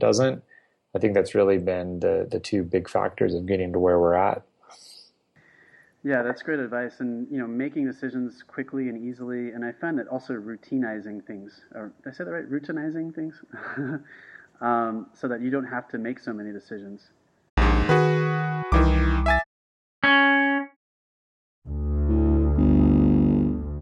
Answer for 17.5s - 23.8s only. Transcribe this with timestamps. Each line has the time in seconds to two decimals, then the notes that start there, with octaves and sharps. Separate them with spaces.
17.57 A#1 D#2 G#2
17.89 D#3 F#4 G#4 B4
18.72 C2 D#3 E3 D6
19.26 E5 G#5 A6
20.04 C#4
21.67 D2
22.09 A2
22.58 G1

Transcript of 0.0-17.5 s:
doesn't. I think that's really been the, the two big factors of getting to where we're at. Yeah, that's great advice. And you know, making decisions quickly and easily. And I find that also routinizing things. Or did I say that right? Routinizing things, um, so that you don't have to make so many decisions.